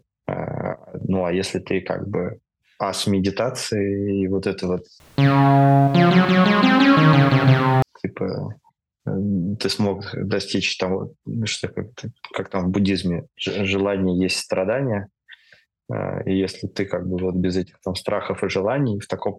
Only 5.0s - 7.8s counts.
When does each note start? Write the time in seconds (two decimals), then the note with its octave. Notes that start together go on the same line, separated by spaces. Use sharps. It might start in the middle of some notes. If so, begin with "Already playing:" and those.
5.18 C#3
5.94 F3
6.11 F#3
6.29 F#3
6.46 G#3
6.63 C4
6.80 C#4
6.97 D#3
7.13 C#3
7.31 C3
7.47 C3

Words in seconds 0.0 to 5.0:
А, ну, а если ты как бы ас медитации и вот это вот,